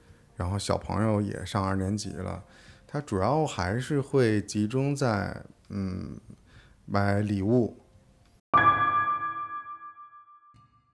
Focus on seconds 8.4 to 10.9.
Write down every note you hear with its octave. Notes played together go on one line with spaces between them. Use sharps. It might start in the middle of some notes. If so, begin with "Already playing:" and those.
D6 G#6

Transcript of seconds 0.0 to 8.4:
然后小朋友也上二年级了，他主要还是会集中在嗯买礼物，